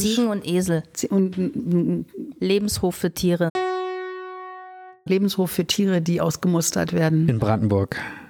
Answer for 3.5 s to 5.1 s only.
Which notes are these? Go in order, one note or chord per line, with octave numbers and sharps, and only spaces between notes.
F#4